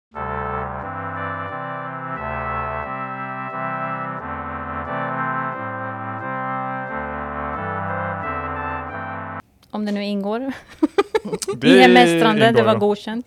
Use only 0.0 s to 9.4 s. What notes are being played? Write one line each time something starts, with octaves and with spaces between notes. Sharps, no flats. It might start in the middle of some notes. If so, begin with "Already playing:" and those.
D2 C3 G3 A4
G2 E3 C4
D5
C3 E3 C4
D2 C3 A3 E5
C3 G3 C4
C3 E3 G3 C4
E2 D3 A3 C4
C3 E3 A3 C4 D5
C5
A2 G3 C4
C3 G3 C4 C5
D2 D3 A3 C4
G2 E3 G3 A4
C5
E2 D3 C4 E5
A5
G2 E3 A3 C4 G5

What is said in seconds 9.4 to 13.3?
Om det nu ingår i hemestrande. Det var godkänt.